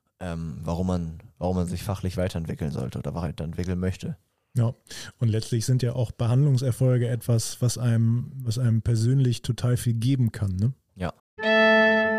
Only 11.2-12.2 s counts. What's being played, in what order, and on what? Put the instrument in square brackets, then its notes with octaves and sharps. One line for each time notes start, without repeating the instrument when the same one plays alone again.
[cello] A3 A4 [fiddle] E5